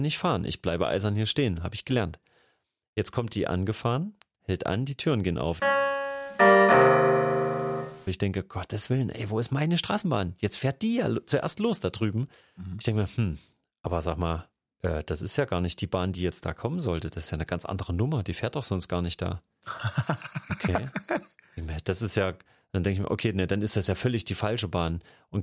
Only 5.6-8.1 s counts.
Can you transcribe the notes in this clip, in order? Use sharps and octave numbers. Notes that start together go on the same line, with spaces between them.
C#4
G3 A#3
D#2 C3 G5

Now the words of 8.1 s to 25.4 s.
Ich denke, Gottes Willen, ey, wo ist meine Straßenbahn? Jetzt fährt die ja zuerst los da drüben. Mhm. Ich denke mir, hm, aber sag mal, äh, das ist ja gar nicht die Bahn, die jetzt da kommen sollte. Das ist ja eine ganz andere Nummer. Die fährt doch sonst gar nicht da. Okay. Das ist ja, dann denke ich mir, okay, ne, dann ist das ja völlig die falsche Bahn und